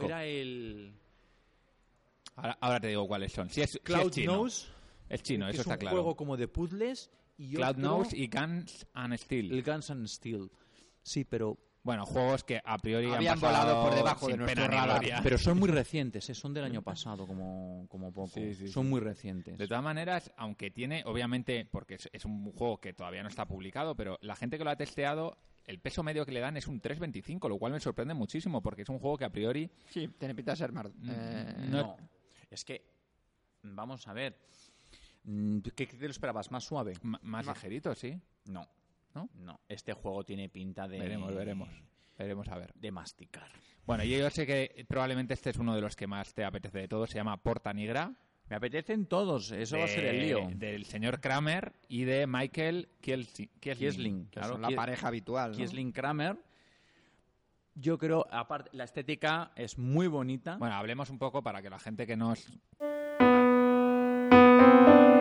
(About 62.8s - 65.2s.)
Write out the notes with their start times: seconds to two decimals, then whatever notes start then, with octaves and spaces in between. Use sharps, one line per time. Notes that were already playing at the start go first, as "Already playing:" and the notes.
Already playing: D4
63.20 B3
64.31 B3
64.59 C4
64.87 D4